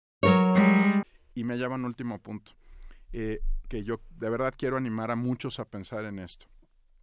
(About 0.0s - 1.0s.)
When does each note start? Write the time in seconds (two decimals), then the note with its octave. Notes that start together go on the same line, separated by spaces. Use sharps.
0.23 F#3 A#4 C#5
0.54 G3 G#3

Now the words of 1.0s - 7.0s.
Y me lleva un último punto, eh, que yo de verdad quiero animar a muchos a pensar en esto.